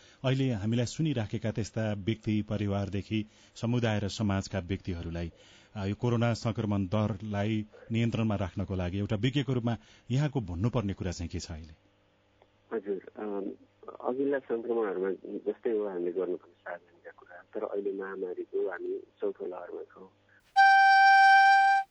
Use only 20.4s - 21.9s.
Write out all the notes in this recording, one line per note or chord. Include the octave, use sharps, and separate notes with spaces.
G5